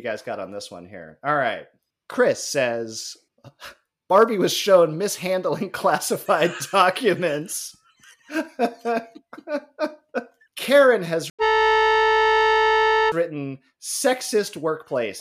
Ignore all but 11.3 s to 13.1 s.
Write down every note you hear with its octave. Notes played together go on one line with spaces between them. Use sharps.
A4 A#5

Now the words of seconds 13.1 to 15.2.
written sexist workplace.